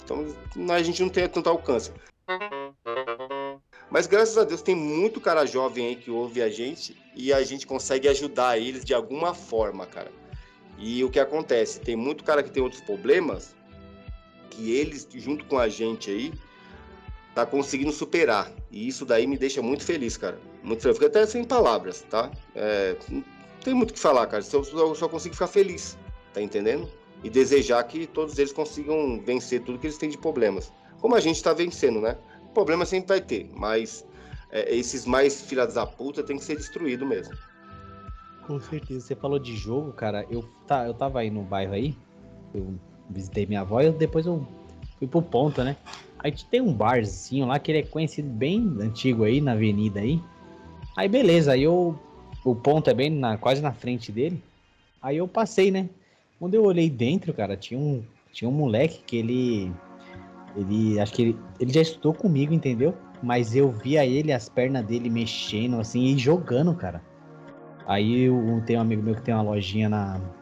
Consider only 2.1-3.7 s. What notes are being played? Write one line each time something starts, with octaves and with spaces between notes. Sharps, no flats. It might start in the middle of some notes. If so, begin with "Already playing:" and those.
F#3
G#3
C#3
A#2
C3
A#2
C3
C#3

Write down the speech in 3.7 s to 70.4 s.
Mas graças a Deus tem muito cara jovem aí que ouve a gente e a gente consegue ajudar eles de alguma forma, cara. E o que acontece? Tem muito cara que tem outros problemas que eles, junto com a gente aí, tá conseguindo superar. E isso daí me deixa muito feliz, cara. Muito feliz. Fico até sem palavras, tá? É, não tem muito o que falar, cara. Eu só, só consigo ficar feliz, tá entendendo? E desejar que todos eles consigam vencer tudo que eles têm de problemas. Como a gente tá vencendo, né? Problema sempre vai ter, mas é, esses mais filhas da puta tem que ser destruído mesmo. Com certeza. Você falou de jogo, cara. Eu, tá, eu tava aí no bairro aí. Eu visitei minha avó e depois eu fui pro ponto, né? Aí tem um barzinho lá que ele é conhecido bem antigo aí, na avenida aí. Aí beleza, aí eu, o ponto é bem na, quase na frente dele. Aí eu passei, né? Quando eu olhei dentro, cara, tinha um, tinha um moleque que ele. Ele. Acho que ele, ele já estudou comigo, entendeu? Mas eu via ele, as pernas dele mexendo, assim, e jogando, cara. Aí eu, tem um amigo meu que tem uma lojinha na,